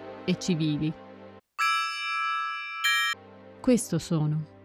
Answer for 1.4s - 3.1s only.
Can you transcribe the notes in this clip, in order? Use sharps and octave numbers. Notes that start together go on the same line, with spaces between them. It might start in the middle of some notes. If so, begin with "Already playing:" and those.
D6 E6 G#6 D7
G#6 A#6 D7 G7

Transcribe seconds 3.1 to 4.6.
Questo sono,